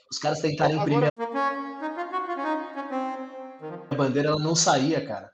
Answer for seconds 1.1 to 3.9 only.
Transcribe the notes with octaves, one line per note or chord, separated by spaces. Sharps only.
A#3
C#4
D#4
F4
F#4
F4
C#4
D#4
C#4
C4
D#3
F3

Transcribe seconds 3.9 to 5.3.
a bandeira, ela não saía, cara.